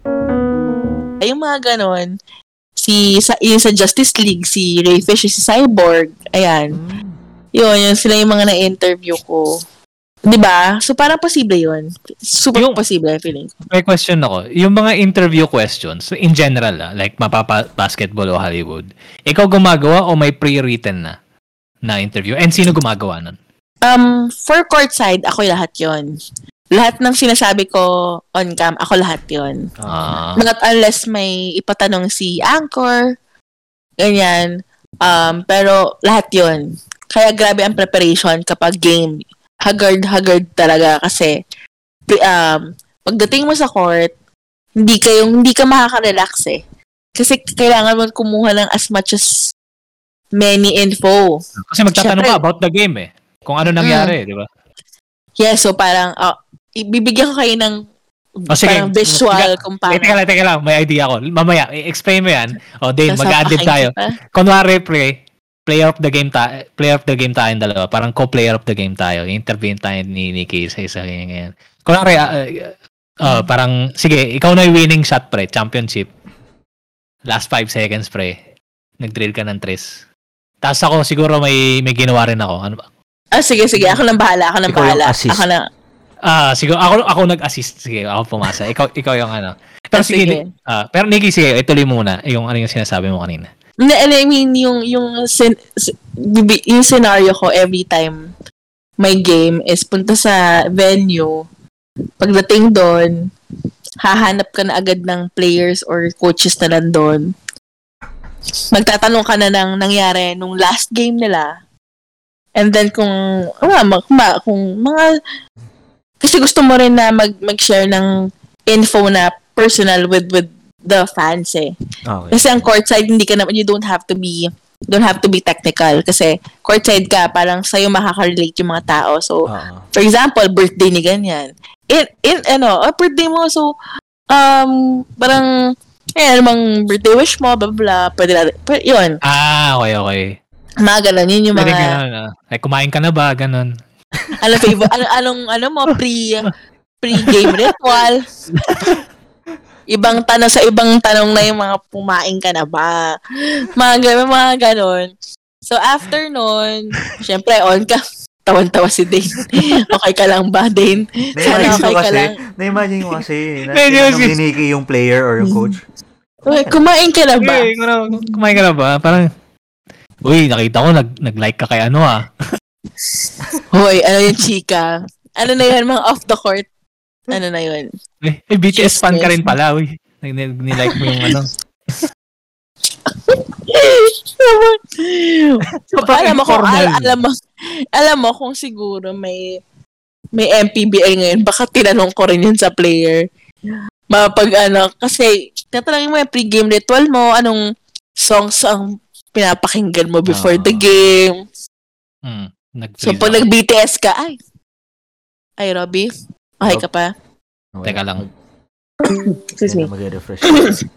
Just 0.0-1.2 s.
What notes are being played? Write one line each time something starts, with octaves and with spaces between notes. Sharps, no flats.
A#3 C#4
D#2
B3
D#2
D#3
A#3
D#2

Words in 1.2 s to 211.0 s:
Yung mga ganon. Si, sa, yung sa Justice League, si Ray Fish, si Cyborg, ayan. Yun, yun sila yung mga na-interview ko. Di ba? So, parang posible yun. Super Yung- posible, feeling may question ako. Yung mga interview questions, in general, ah, like mapapa-basketball o Hollywood, ikaw gumagawa o may pre-written na na interview? And sino gumagawa nun? Um, for courtside, ako lahat yon. Lahat ng sinasabi ko on cam, ako lahat yon. Ah, Not unless may ipatanong si Anchor, ganyan. Um, pero lahat yon. Kaya grabe ang preparation kapag game. Haggard-haggard talaga kasi um, pagdating mo sa court, hindi kayong hindi ka makaka-relax eh. Kasi kailangan mo kumuha ng as much as many info. kasi magtatanong Syempre. ka about the game eh. Kung ano nangyari, di ba? Yes, so parang, uh, ibibigyan ko kayo ng O, sige. parang visual Teka- kung Teka paano. lang, teka lang. May idea ako. Mamaya, i-explain mo yan. O, Dane, Tapos mag-adlib tayo. pa. Kunwari, pre, player of the game tayo, player of the game tayong dalawa. Parang co-player of the game tayo. Intervene tayo ni Nikki sa isa ganyan ganyan. Kunwari, ah, ah, parang, sige, ikaw na yung winning shot, pre. Championship. Last 5 seconds, pre. Nag-drill ka ng tres. Tapos ako, siguro may may ginawa rin ako. Ano ba? Ah, sige, sige. Ako nang bahala. Ako nang Ikaw bahala. assist. Ako na. Ah, siguro ako ako nag-assist. Sige, ako pumasa. Ikaw ikaw yung ano. Pero Ah, sige, sige. ah, pero Nikki, sige, ituloy muna yung ano yung sinasabi mo kanina. Hindi, I mean, yung, yung, sen- yung scenario ko every time may game is punta sa venue. Pagdating doon, hahanap ka na agad ng players or coaches na nandun. Magtatanong ka na ng nangyari nung last game nila. And then kung, ah, ma, ma- kung mga, kasi gusto mo rin na mag, mag-share ng info na personal with with the fans eh. Okay. Kasi ang courtside, hindi ka naman, you don't have to be, don't have to be technical. Kasi courtside ka, parang sa'yo makaka-relate yung mga tao. So, Oo. for example, birthday ni ganyan. In, in, ano, oh, birthday mo, so, um, parang, eh, ano bang birthday wish mo, blah, blah, blah, pwede na, pwede, yun, Ah, okay, okay. mga ganun, yun yung Pwede mga, ganun, ah. Like, kumain ka na ba? Ganun. ano, favorite, ano, anong, ano mo, pre, pre-game ritual. ibang tanong sa ibang tanong na yung mga pumain ka na ba? Mga ganun, mga ganun. So, after nun, syempre, on ka. Tawan-tawa si Dane. okay ka lang ba, Dane? Na-imagine okay ko ka kasi, lang. na-imagine ko kasi, na, Medyo tinanong si- ni Nikki yung player or yung coach. Uy, kumain ka na ba? Okay, kumain, ka na ba? Parang, uy, nakita ko, nag, nag-like ka kay ano ah. Hoy, ano yung chika? Ano na yun, mga off the court? Ano na yun? Eh, eh, BTS fan ka rin pala, uy. Nag- nag- Nilike mo yung ano. alam mo kung al- alam mo alam mo kung siguro may may MPBA ngayon baka tinanong ko rin yun sa player mapag ano kasi tatanungin mo yung pre-game ritual mo anong songs ang pinapakinggan mo before the Ah. game Hmm, nag so pag nag-BTS ka ay ay Robby okay ka pa Okay. Teka lang. excuse me Mag-refresh.